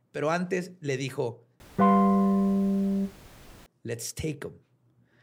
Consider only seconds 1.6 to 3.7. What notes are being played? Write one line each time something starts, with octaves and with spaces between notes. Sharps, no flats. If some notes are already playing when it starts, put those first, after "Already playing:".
G3 B4 F5 C6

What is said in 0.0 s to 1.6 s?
pero antes le dijo: